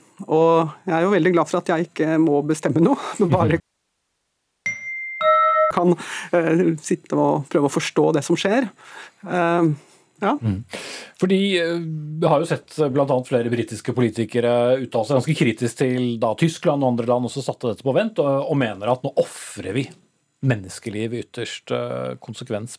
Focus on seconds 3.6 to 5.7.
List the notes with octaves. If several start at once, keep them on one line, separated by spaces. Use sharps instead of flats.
C7
D#5 E6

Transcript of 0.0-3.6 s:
og jeg er jo veldig glad for at jeg ikke må bestemme noe, men bare